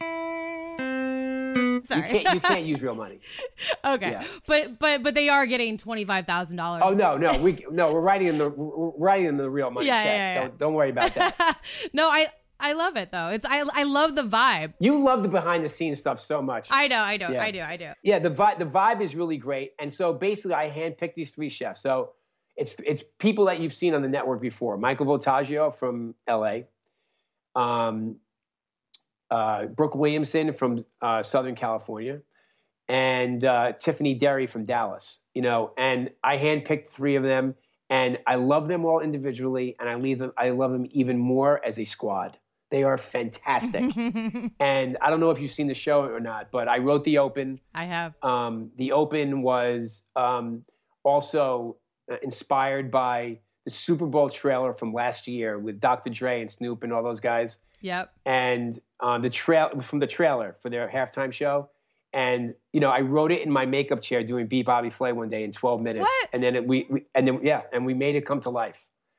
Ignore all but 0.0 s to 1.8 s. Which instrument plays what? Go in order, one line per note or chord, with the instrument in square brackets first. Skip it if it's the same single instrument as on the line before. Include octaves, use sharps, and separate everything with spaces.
[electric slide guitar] E4
C4
B3